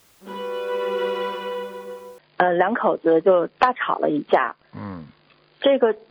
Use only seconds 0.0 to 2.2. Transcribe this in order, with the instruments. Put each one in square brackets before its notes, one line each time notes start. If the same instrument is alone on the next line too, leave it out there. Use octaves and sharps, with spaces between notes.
[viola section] G3 F#4 B4